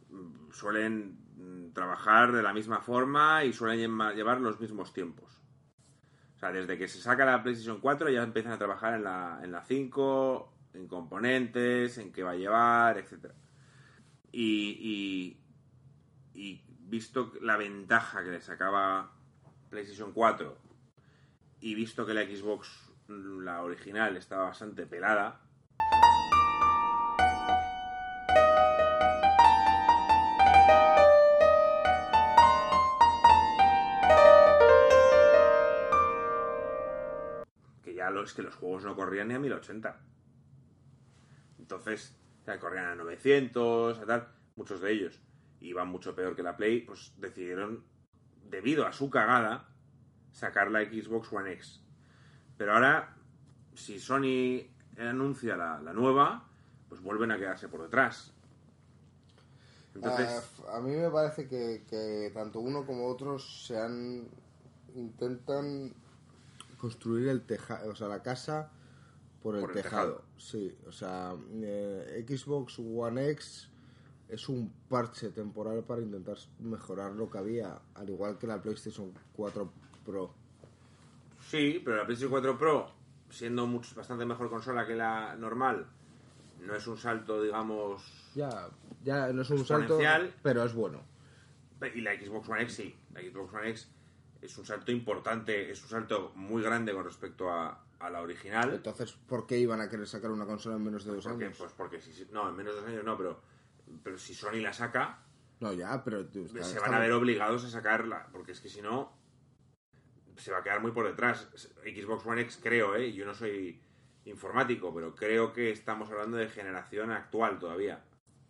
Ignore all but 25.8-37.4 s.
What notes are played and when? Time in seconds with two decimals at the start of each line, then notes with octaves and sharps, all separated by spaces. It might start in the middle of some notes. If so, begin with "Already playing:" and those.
Already playing: A5
25.92 A5
26.03 A#5
26.32 D6
26.61 D6
27.19 F#5
27.49 F#5
28.29 F#5
28.36 D#5
28.57 F#5
28.79 D#5
29.01 F#5
29.23 G5
29.39 A#5
29.44 A5
29.66 A5
29.89 A#5
30.09 A5
30.39 G5
30.46 F#5
30.54 G5
30.68 D#5
30.97 D5
31.41 D#5
31.85 F#5
32.13 A5
32.37 A#5
32.42 C6
32.72 C6
33.01 A#5
33.24 A#5
33.29 A5
33.59 G5
34.03 F#5
34.10 D#5
34.17 D5
34.25 D#5
34.46 D5
34.60 A#4
34.69 C5
34.90 C5
35.12 D5
35.34 D#5
35.92 D6